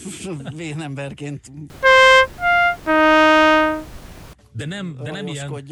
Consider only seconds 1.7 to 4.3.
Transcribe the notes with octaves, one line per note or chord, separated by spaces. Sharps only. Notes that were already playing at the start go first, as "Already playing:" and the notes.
C5
F5
D#4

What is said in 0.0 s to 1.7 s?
vénemberként